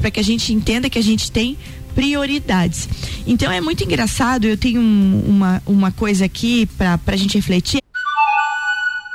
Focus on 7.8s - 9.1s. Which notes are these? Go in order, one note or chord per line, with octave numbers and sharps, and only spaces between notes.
F#6
D6
A5
G#5
F#6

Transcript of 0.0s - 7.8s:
Para que a gente entenda que a gente tem prioridades. Então é muito engraçado, eu tenho um, uma, uma coisa aqui para a gente refletir